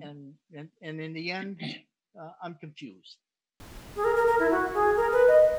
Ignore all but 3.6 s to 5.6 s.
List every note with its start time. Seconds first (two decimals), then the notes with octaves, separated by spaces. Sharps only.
3.96 G#4
4.04 A#4
4.16 A#4
4.27 A#4
4.39 E4
4.51 F#4
4.74 G#4
4.97 A#4
5.12 B4
5.28 D#5